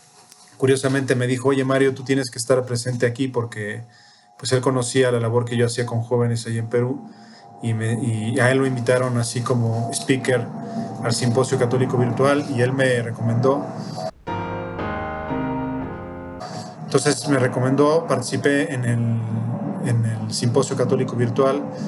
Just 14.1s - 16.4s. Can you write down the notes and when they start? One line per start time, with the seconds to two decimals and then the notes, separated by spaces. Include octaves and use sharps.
14.27 G#1 G#2 F3 A#4 A#5
14.79 D#2 D#3 G#3
15.28 C2 C3 D#3 G#3 A#4 A#5
15.79 F2 F3 G#3